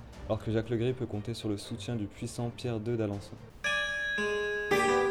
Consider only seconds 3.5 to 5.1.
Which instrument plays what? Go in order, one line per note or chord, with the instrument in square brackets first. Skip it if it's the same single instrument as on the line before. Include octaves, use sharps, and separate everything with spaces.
[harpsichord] D5 G#5 [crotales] G#6
[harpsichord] G#3
[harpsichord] A#2 D6 [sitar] G4
[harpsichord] B3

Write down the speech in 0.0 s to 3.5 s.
alors que Jacques Legris peut compter sur le soutien du puissant Pierre II d'Alençon.